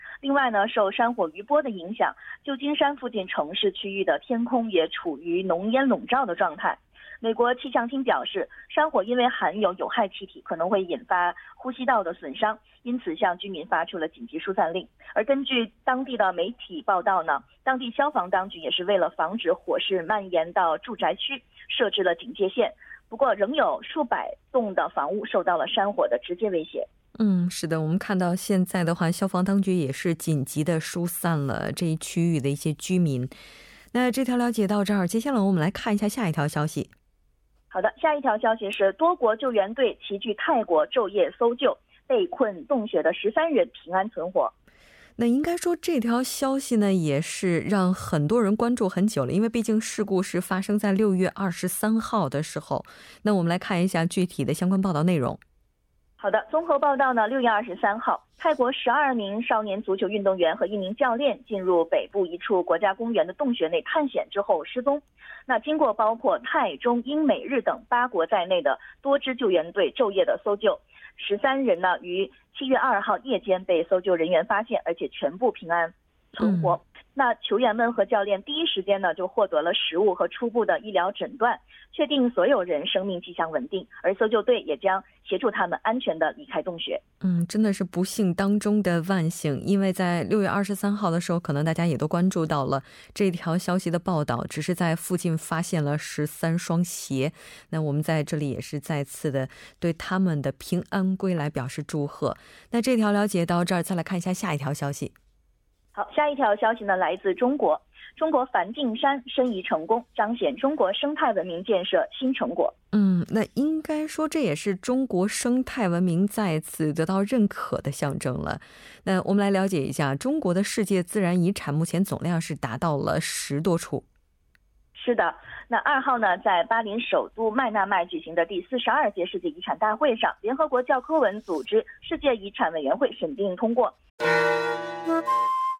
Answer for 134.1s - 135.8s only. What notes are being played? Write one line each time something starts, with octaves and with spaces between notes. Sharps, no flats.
A#2 E3 A#4
E4
C6